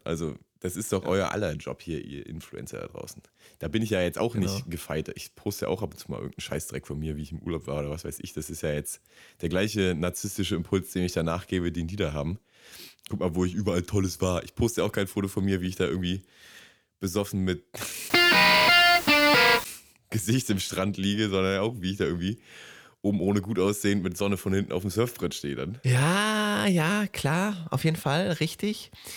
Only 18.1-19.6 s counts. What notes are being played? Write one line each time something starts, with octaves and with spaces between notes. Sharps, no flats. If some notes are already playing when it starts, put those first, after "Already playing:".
F4
D#4 B4
F4
D4
A#3 B4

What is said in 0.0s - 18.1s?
Also, das ist doch euer aller Job hier, ihr Influencer da draußen. Da bin ich ja jetzt auch Genau. nicht gefeit. Ich poste ja auch ab und zu mal irgendeinen Scheißdreck von mir, wie ich im Urlaub war oder was weiß ich. Das ist ja jetzt der gleiche narzisstische Impuls, den ich da nachgebe, den die da haben. Guck mal, wo ich überall Tolles war. Ich poste ja auch kein Foto von mir, wie ich da irgendwie besoffen mit